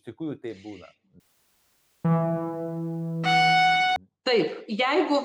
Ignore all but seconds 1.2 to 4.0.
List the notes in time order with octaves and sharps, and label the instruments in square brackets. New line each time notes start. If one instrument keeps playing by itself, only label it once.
[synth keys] E3
[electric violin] F#5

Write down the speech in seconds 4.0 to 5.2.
Taip, jeigu